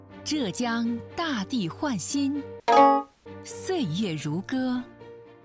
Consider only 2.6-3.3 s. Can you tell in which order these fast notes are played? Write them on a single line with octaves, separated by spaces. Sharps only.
A#3 G#4 C#4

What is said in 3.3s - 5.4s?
岁月如歌。